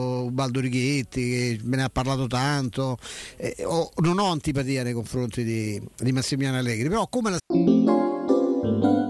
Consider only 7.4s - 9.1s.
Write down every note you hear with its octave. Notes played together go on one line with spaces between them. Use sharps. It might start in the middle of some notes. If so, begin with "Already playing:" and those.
F3 C#4 E4 F4
A3 C4 G4
D4 F4 C#5 F5 G#5 C6
C4 C#4 F4 G4 B4 D5
G#2 A3 A#3
B3 C4 D4 B4 F5 F#5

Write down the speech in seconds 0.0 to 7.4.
Ubaldo Righetti, che me ne ha parlato tanto, eh, ho- non ho antipatia nei confronti di, di Massimiliano Allegri, però ho come la